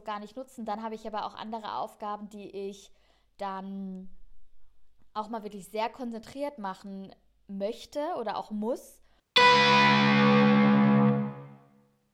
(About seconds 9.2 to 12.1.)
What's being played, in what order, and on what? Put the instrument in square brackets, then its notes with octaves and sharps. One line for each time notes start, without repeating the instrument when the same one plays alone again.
[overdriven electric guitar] C#2 B4